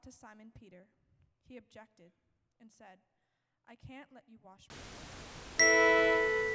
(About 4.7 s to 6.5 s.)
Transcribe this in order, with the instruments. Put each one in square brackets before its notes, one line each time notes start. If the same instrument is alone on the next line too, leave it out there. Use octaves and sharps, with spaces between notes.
[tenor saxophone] E4 [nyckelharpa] A4 B4 [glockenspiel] B6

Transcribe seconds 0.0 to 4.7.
to Simon Peter, he objected and said, I can't let you wash